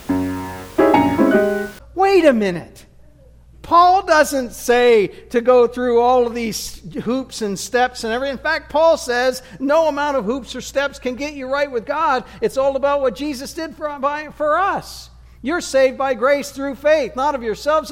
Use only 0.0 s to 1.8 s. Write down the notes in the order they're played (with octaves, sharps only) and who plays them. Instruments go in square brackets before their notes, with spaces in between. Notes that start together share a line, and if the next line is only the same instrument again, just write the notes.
[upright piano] F#2
D#4 E4 G4 G#4 C#5
A#1 F#2 G#5 A#5 C#7
G#3 C4 C#4 E4
G#3 G4 D#5 F#6